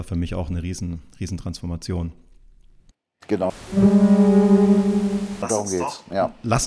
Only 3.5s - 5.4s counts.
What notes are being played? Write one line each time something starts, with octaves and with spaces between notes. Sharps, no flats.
G3 G#3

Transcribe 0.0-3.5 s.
für mich auch eine riesen, riesen Transformation. Genau